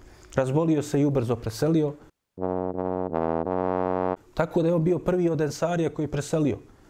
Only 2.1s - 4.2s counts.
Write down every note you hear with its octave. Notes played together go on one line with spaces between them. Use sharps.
F#2
F#2
E2
F#2